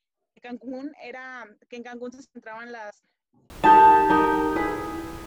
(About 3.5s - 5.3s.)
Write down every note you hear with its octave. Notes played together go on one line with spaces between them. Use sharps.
D#4 G4 A#4 A5
D#4 G4 A#4
E4 G#4 B4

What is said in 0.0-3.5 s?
Cancún era, que en Cancún se centraban las,